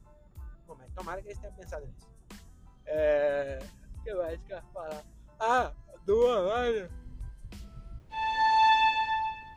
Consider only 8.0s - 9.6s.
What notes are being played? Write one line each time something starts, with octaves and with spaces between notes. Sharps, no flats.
A5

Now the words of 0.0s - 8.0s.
Bom, mas tomara que eles tenham pensado nisso. É. O que mais que eu ia falar? Ah, do online.